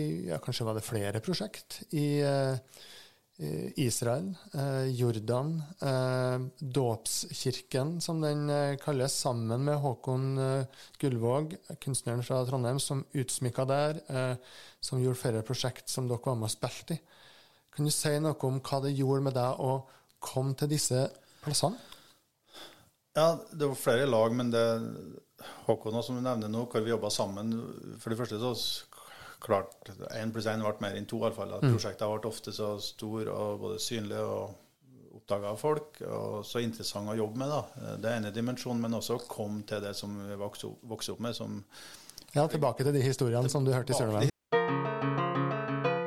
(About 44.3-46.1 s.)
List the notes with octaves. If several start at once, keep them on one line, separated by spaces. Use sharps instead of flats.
F3 A#4
C#3
A3
C#3
F3
C#3
A3
C#3
F3 B4